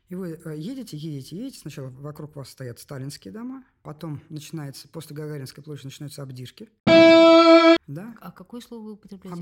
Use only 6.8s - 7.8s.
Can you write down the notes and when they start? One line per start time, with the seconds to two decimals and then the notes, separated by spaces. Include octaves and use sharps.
6.88 E4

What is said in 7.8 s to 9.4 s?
Да? А какое слово вы употребляете?